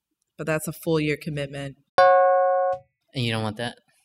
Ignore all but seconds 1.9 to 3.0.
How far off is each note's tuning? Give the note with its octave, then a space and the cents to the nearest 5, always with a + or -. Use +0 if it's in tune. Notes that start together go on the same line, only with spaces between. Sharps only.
C#5 -30 F#5 -15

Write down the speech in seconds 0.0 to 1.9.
But that's a full year commitment.